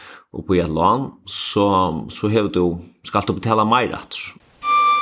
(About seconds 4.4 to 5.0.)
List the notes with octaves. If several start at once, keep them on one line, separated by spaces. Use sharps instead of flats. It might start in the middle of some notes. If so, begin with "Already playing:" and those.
D6